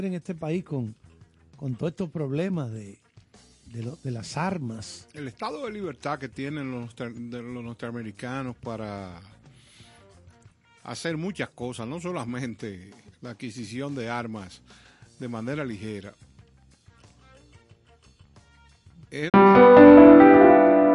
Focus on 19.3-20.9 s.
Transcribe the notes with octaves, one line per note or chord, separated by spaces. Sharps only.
G3
B3
D4
E4
G4
G4
F4